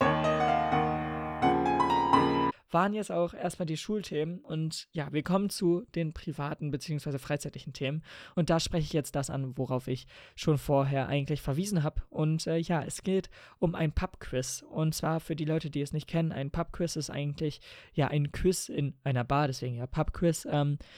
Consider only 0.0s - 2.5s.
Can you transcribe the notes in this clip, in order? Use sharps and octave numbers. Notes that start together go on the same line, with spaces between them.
D#2 D#3 C#5
D#5
F#5
F5
D#2 D#3 F#5
D#2 C#3 F3 F#5
G#5
B5
A#5
D#2 C#3 F3 B5